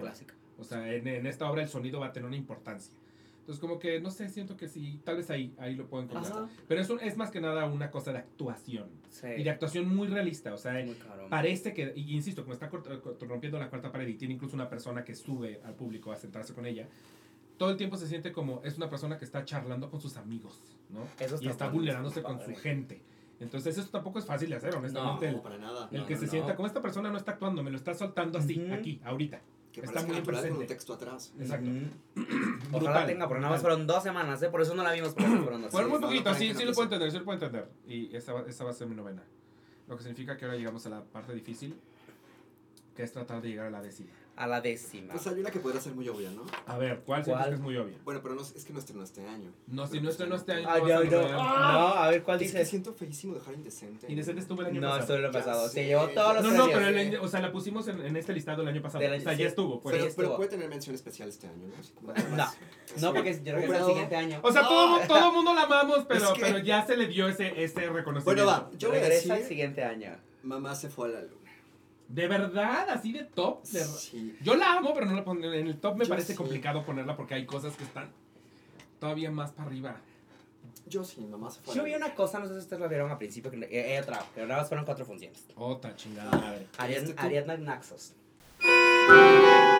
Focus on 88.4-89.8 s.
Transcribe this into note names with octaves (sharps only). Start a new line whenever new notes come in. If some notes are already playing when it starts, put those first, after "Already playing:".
F4 B4 D#7
C4 F#4 G4 G5 E6 F#6
G4 B4 G#5